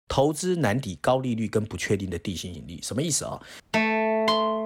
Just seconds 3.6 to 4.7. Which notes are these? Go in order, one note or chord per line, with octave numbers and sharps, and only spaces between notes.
A3
C6